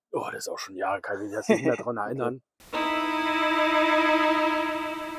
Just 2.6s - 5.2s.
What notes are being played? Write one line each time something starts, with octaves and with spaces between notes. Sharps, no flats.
D#4 E4